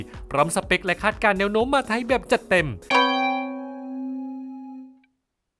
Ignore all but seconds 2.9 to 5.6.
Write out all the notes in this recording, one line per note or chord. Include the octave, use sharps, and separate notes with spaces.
B3 C4 C#5 G5 G#5